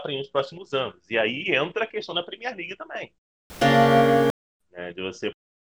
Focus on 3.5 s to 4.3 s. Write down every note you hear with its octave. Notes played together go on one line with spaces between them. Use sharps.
C#3 A#3 D4